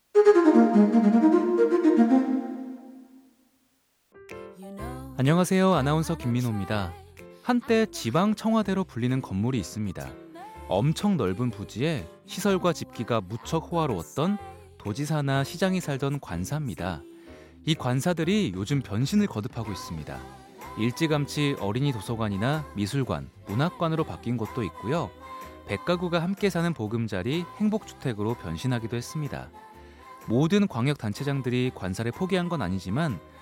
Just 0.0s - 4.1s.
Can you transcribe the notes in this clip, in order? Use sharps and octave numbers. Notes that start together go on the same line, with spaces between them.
G#4
G#4
F4
D#4
A#3
G#3
A#3
G#3
A#3
D#4
F4
A#4
F4
D#4
A#3
C4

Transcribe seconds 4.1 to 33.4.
안녕하세요. 아나운서 김민호입니다. 한때 지방 청와대로 불리는 건물이 있습니다. 엄청 넓은 부지에 시설과 집기가 무척 호화로웠던 도지사나 시장이 살던 관사입니다. 이 관사들이 요즘 변신을 거듭하고 있습니다. 일찌감치 어린이 도서관이나 미술관, 문학관으로 바뀐 곳도 있고요. 백가구가 함께 사는 보금자리 행복주택으로 변신하기도 했습니다. 모든 광역단체장들이 관사를 포기한 건 아니지만